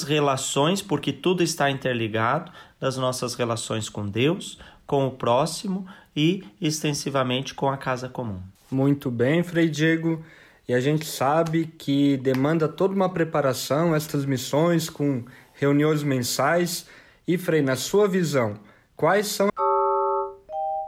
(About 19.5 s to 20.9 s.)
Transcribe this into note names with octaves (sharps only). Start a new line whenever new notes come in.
G4 C#5 A5 C#6 D#6 E6
D#5 G5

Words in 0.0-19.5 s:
relações, porque tudo está interligado, das nossas relações com Deus, com o próximo e extensivamente com a casa comum. Muito bem, Frei Diego. E a gente sabe que demanda toda uma preparação estas missões com reuniões mensais. E Frei, na sua visão, Quais são